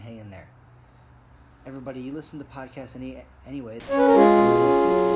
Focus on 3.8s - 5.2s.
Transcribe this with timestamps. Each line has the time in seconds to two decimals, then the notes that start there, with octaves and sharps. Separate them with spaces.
3.90 C#4 C#5
3.98 B4
4.07 A#4
4.15 G#3 F4 G#4
4.37 B2
4.59 C#4
4.82 F#3